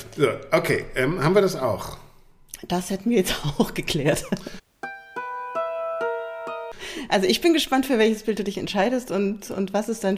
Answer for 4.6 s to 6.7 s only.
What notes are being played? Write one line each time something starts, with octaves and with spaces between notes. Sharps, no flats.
G5
B4
E5
A#4
D#5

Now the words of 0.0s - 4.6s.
So, okay, ähm, haben wir das auch? Das hätten wir jetzt auch geklärt.